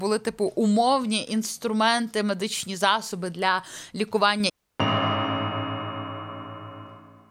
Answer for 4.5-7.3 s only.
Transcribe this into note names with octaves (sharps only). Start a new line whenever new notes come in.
A1 G#2 F7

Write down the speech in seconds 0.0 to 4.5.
були типу умовні інструменти, медичні засоби для лікування